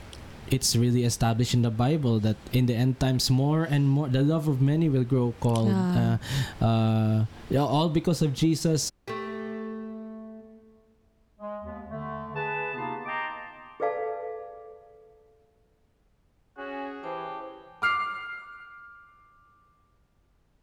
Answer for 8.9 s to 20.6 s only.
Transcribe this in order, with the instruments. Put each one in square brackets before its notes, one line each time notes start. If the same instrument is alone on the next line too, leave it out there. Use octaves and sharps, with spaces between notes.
[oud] A3 G4
[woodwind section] G#3
D#2 B3
D3 A3
G#4 B4 A5
C3 A#3 B3 D#4 F4 A5
D#5 G5 A5 A#5 C6 D6
[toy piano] G#4 A4 B4 D5 F5 A5
[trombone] C#4 [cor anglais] F#4 [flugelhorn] G#4
[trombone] E3 [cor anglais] G4 [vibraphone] C5 A5
[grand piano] D6 F6 C7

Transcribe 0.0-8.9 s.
it's really established in the Bible that in the end times more and more the love of many will grow cold. Ah. Uh, uh, all because of Jesus.